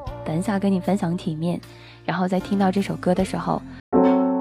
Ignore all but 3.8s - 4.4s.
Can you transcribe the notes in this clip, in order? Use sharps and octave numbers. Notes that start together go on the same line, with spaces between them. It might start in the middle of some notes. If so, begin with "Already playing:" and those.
F#3 C4 F#4 A4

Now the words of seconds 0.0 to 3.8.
等一下跟你分享《体面》，然后在听到这首歌的时候，